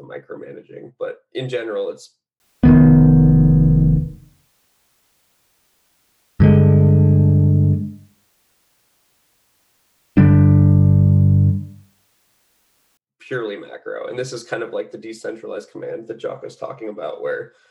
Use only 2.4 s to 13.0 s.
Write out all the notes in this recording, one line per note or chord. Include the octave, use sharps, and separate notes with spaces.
F1 F2 D#3 B3
G2 D3 G#3
G2 D3 G3 D4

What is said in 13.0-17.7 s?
purely macro. And this is kind of like the decentralized command that Jock was talking about, where